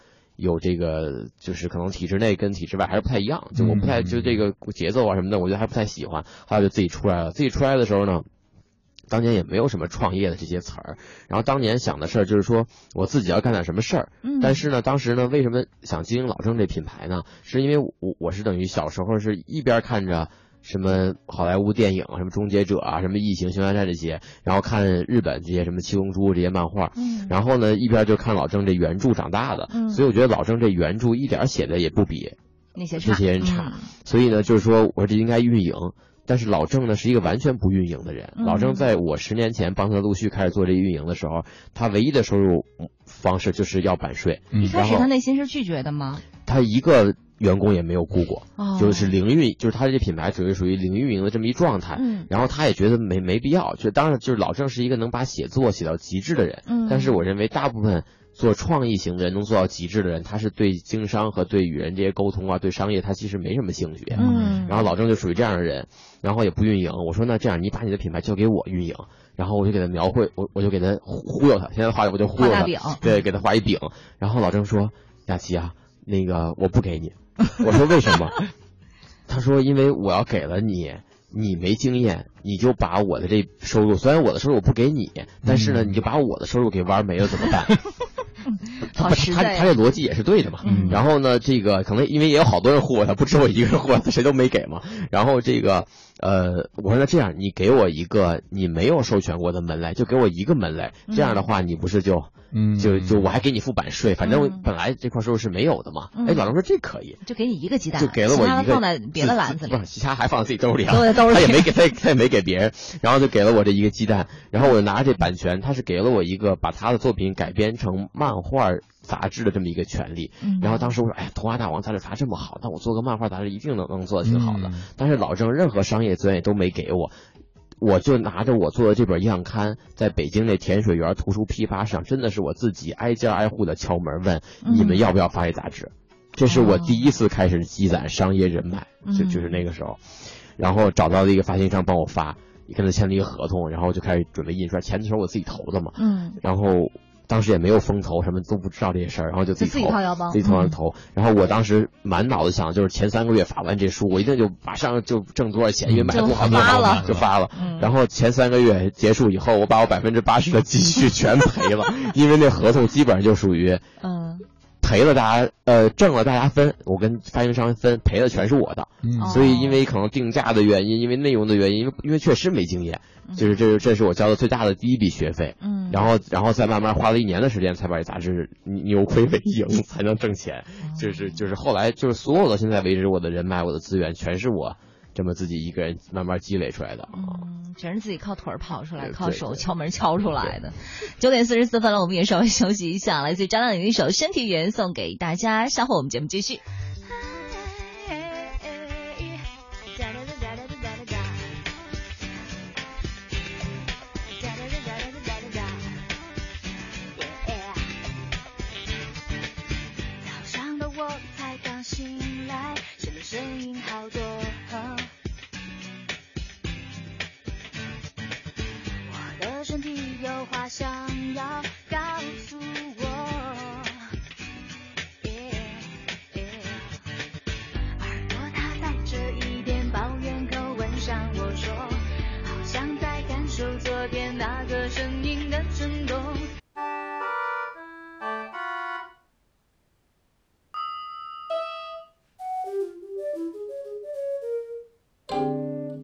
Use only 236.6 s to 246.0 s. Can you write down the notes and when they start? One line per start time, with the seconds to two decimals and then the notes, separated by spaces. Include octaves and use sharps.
236.76 D4 G4 A5
237.20 A#4 B4 D5
237.75 E4
238.21 A3 D5 G5 A5
238.53 F4 F#4 F#5 B5
240.74 D#6 E6
241.50 E5
242.39 F#5
242.65 G4
242.80 F4
243.01 G4
243.17 D5
243.34 E4
243.53 G#4
243.68 C#5
243.84 G#4
244.02 D5
244.14 C#5
244.41 A#4
245.29 D3 C4 D4 G4 G#4 C5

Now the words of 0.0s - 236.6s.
有这个，就是可能体制内跟体制外还是不太一样，就我不太，嗯就这个节奏啊什么的，我觉得还不太喜欢。后来就自己出来了，自己出来的时候呢，当年也没有什么创业的这些词儿，然后当年想的事儿就是说我自己要干点什么事儿，嗯。但是呢，当时呢，为什么想经营老郑这品牌呢？是因为我我是等于小时候是一边看着什么好莱坞电影，什么终结者啊，什么异形、熊大战这些，然后看日本这些什么七龙珠这些漫画，嗯。然后呢，一边就看老郑这原著长大的，嗯。所以我觉得老郑这原著一点儿写的也不比那些这些人差，嗯。所以呢，就是说我这应该运营。但是老郑呢是一个完全不运营的人。嗯老郑在我十年前帮他陆续开始做这运营的时候，他唯一的收入方式就是要版税。嗯一开始他内心是拒绝的吗？他一个员工也没有雇过，哦就是零运，就是他这品牌属于属于零运营的这么一状态。嗯然后他也觉得没没必要，就当然就是老郑是一个能把写作写到极致的人，嗯但是我认为大部分做创意型的人能做到极致的人，他是对经商和对与人这些沟通啊，对商业他其实没什么兴趣。嗯然后老郑就属于这样的人，然后也不运营。我说那这样，你把你的品牌交给我运营，然后我就给他描绘，我我就给他忽忽悠他。现在话我就忽悠他对，给他画一饼。然后老郑说：“雅琪啊，那个我不给你。”我说：“为什么？”他说：“因为我要给了你。”你没经验，你就把我的这收入，虽然我的收入我不给你，但是呢，你就把我的收入给玩没了，怎么办？他好实在呀他他这逻辑也是对的嘛。嗯然后呢，这个可能因为也有好多人护我他，不止我一个人护他，谁都没给嘛。然后这个呃，我说那这样，你给我一个你没有授权过的门类，就给我一个门类，这样的话，你不是就嗯就就我还给你付版税，反正嗯本来这块收入是没有的嘛。嗯哎，老郑说这可以。就给你一个鸡蛋，就给了我一个，放在别的篮子里不。是，其他还放在自己兜里啊，他也没给他也他也没给别人，然后就给了我这一个鸡蛋，然后我就拿着这版权，他是给了我一个把他的作品改编成漫画杂志的这么一个权利，嗯。然后当时我说，哎呀，童话大王杂志杂这么好，那我做个漫画杂志一定能能做的挺好的，嗯。但是老郑任何商业资源也都没给我。我就拿着我做的这本样刊，在北京那甜水园图书批发市场，真的是我自己挨家挨户的敲门问、嗯。你们要不要发这杂志。这是我第一次开始积攒商业人脉，嗯。就就是那个时候，然后找到了一个发行商帮我发，跟他签了一个合同，然后就开始准备印刷，钱的时候我自己投的嘛，嗯。然后当时也没有风投，什么都不知道这些事儿，然后就自己就自己投掏腰投。然后我当时满脑子想的就是前三个月发完这书，我一定就马上就挣多少钱，因为买就多少发了。就发了。嗯。然后前三个月结束以后，我把我百分之八十的积蓄全赔了， 因为那合同基本上就属于嗯赔了大家，呃，挣了大家分，我跟发行商分，赔的全是我的。嗯所以因为可能定价的原因，因为内容的原因，因为因为确实没经验，就是这是这是我交的最大的第一笔学费。嗯，然后，然后再慢慢花了一年的时间，才把这杂志扭亏为盈，才能挣钱。就是就是后来就是所有的现在为止，我的人脉、我的资源，全是我这么自己一个人慢慢积累出来的。嗯，全是自己靠腿儿跑出来，靠手敲门敲出来的。九点四十四分了，我们也稍微休息一下，来自于张靓颖的一首《身体语言》送给大家，稍后我们节目继续。醒来，现在声音好多。我的身体有话想要告诉我。耳朵它带着一点抱怨口吻向我说，好像在感受昨天那个声音的震动，